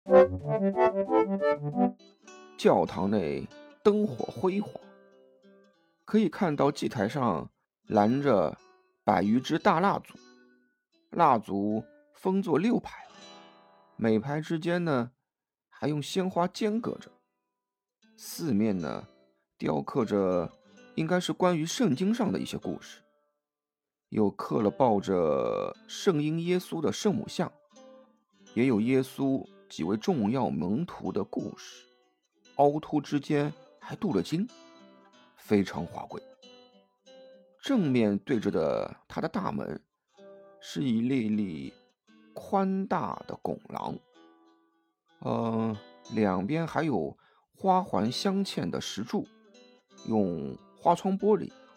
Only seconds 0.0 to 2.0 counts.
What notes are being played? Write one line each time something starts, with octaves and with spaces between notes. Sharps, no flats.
G3 C4 F#4 C5
F#2
D3 A3
G3
B3 F#4 A4 E5
G3
C4 E4 A4
G3
D4 A4 D5
D3
G3 B3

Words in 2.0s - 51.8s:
教堂内灯火辉煌，可以看到祭台上燃着百余支大蜡烛，蜡烛分作六排，每排之间呢还用鲜花间隔着，四面呢雕刻着。应该是关于圣经上的一些故事，有刻了抱着圣婴耶稣的圣母像，也有耶稣几位重要门徒的故事，凹凸之间还镀了金，非常华贵。正面对着的它的大门，是一粒粒宽大的拱廊，嗯，两边还有花环镶嵌的石柱，用。花窗玻璃